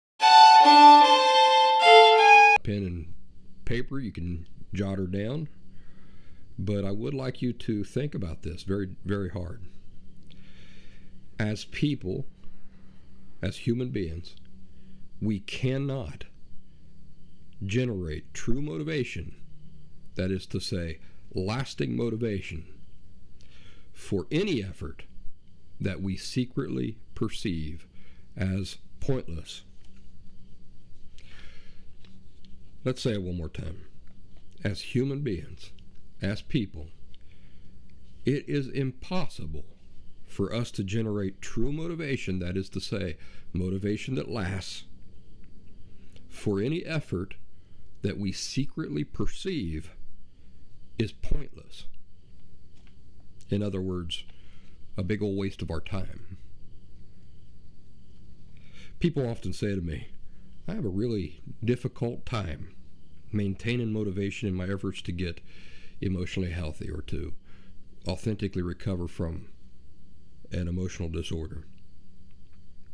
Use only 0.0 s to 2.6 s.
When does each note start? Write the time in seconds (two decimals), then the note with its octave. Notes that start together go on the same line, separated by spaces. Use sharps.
0.20 F#5 A5
0.62 D4 A5
1.03 C5 A5
1.81 A4 F5
2.18 G#5